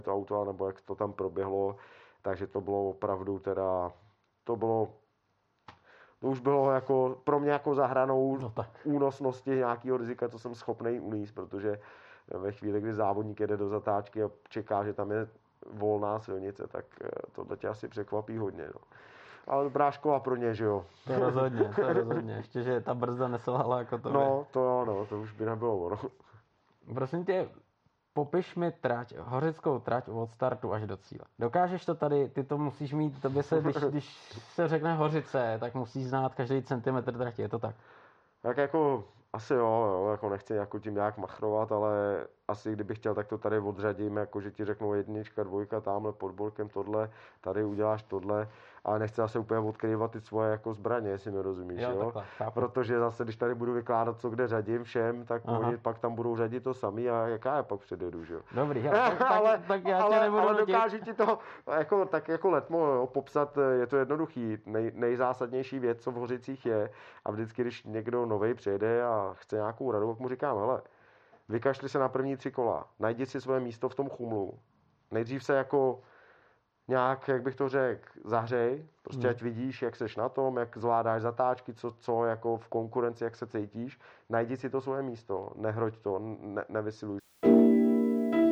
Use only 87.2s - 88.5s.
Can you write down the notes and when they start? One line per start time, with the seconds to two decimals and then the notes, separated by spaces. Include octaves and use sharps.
87.43 A#3 D4 E4 G4 A#4
88.32 E4